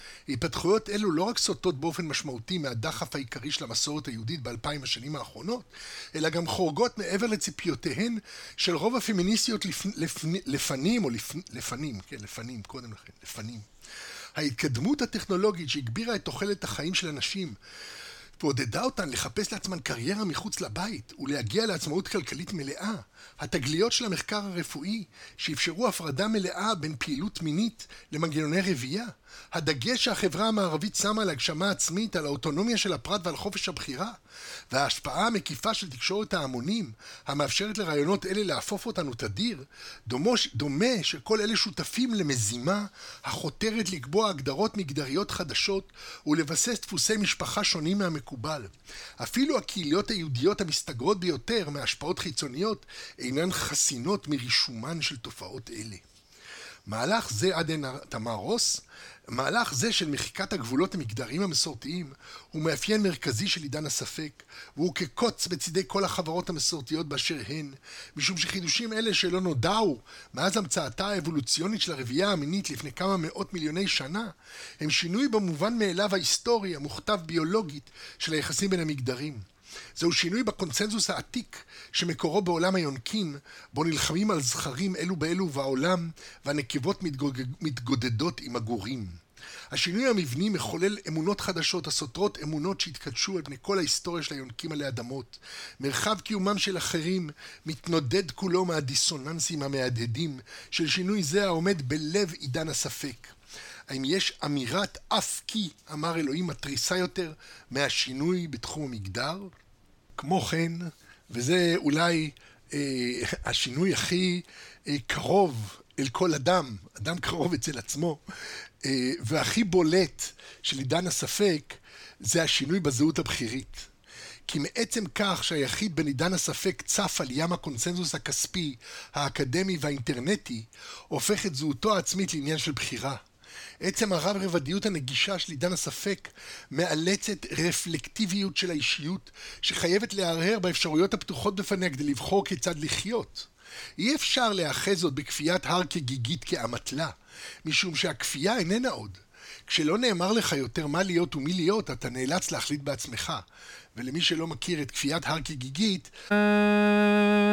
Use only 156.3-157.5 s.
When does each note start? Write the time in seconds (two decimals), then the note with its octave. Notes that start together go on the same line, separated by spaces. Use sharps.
156.31 G#3